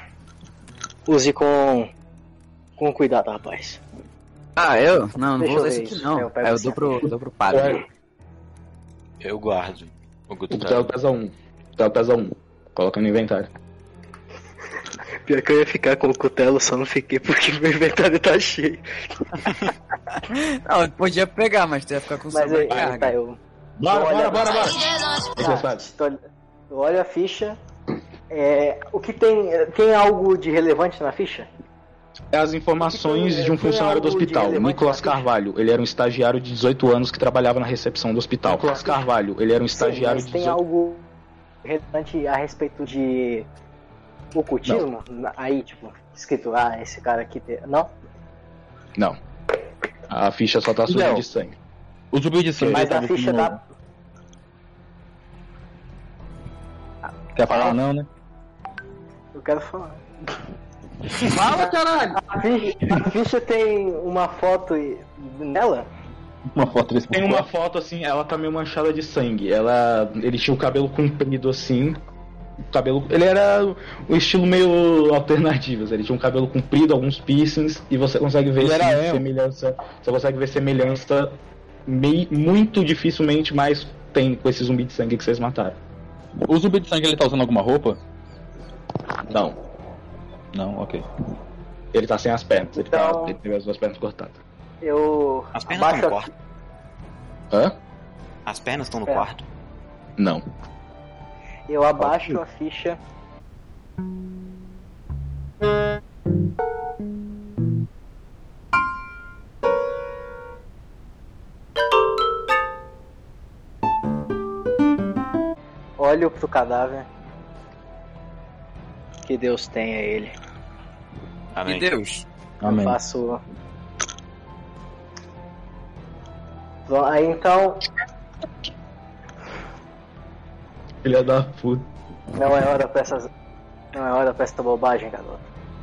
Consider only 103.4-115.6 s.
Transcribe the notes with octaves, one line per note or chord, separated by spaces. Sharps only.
F#3
C#2
B1 C#3 G#3
G2 D#3 F3 G3
A4 A#4 F#5
G#3
A#2 E3
C6 F6 D7
A#4 B4 C#5
A#4 D5 B5 G6
G4 A4 C5 A#5 C6 D6
A#4 E6
C5 A5 D#6 A6 C#7 F7
A5
D2
G4
B4
D4
G3
C4
E4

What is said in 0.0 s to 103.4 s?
Use com. com cuidado, rapaz. Ah, eu? Não, não Deixa vou usar esse aqui isso. não. Eu pego Aí eu assim, dou pro, dou pro padre. Eu guardo. O O cutelo pesa um. O cutelo pesa um. Coloca no inventário. Pior que eu ia ficar com o cutelo, só não fiquei porque meu inventário tá cheio. Não, podia pegar, mas tu ia ficar com Mas eu, tá, eu. Bora, Olha, bora, bora, bora! Tá, olho a ficha. É, o que tem. Tem algo de relevante na ficha? É as informações Tem- de um funcionário do hospital, Nicolas? Carvalho. Ele era um estagiário de 18 anos que trabalhava na recepção do hospital. Nicolas Carvalho, ele era um estagiário Sim, de mas tem 18 algo relevante a respeito de ocultismo? Na- Aí, tipo, escrito, ah, esse cara aqui. Tem... Não? Não. A ficha só tá suja Não. de sangue. O zumbi de sangue. Mas tá a ficha da. Quer falar não, né? Eu quero falar. Fala, caralho! A ficha, a ficha tem uma foto nela? Uma foto desse Tem uma foto assim, ela tá meio manchada de sangue. Ela, ele tinha o cabelo comprido assim. o Cabelo, ele era um estilo meio alternativo. assim, Ele tinha um cabelo comprido, alguns piercings e você consegue ver assim, semelhança. Você consegue ver semelhança mei- muito dificilmente, mas tem com esse zumbi de sangue que vocês mataram. O zumbi de sangue ele tá usando alguma roupa? Não, Não, ok. ele tá sem as pernas. Ele, tá, Então- ele teve as duas pernas cortadas. Eu. As pernas estão no abaixo a- quarto. Hã? As pernas estão no É. quarto. Não. Eu abaixo a ficha,